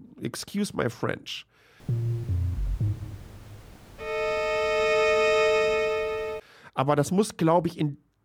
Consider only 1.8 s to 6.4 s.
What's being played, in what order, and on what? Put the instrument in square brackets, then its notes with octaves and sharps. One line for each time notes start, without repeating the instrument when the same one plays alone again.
[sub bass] A#2
F2
F#1
G#2
[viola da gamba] A4 D#5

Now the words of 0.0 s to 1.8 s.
excuse my French.